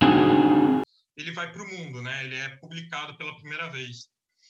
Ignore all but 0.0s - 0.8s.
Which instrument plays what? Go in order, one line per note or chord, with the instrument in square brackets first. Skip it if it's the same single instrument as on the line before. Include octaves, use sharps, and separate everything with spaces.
[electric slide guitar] C4 D4 D#4 F#4 G#4 G#5